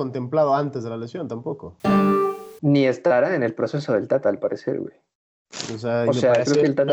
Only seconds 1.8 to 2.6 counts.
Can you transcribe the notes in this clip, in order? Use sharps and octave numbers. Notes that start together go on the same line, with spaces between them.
D3 G3 D4 G4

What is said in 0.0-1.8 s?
contemplado antes de la lesión tampoco.